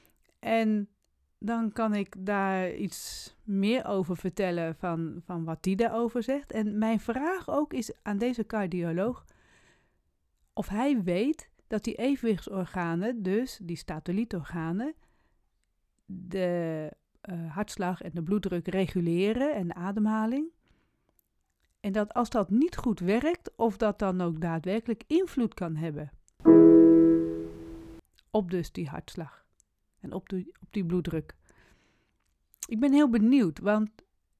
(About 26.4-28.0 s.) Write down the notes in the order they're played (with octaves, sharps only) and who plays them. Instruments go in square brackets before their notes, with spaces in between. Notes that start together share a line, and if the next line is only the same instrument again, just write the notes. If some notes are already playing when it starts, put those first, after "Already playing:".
[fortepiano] E3 G#3 E4